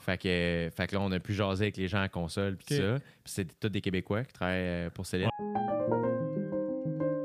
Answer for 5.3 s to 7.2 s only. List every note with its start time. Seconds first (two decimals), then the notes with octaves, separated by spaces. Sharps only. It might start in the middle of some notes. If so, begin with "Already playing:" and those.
Already playing: G#5
5.39 G#3
5.55 A#2 G5
5.68 D#4 D5
5.80 C5
5.87 A#2 A#4
6.03 C4 C5
6.20 D#3
6.36 G3
6.52 D#4 C5
6.68 C4
6.85 D#3
7.00 D4 C5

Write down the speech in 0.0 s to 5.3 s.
Fait que, fait que là, on a pu jaser avec les gens à la console, puis ça. Puis c'est tous des Québécois qui travaillent euh, pour Céline.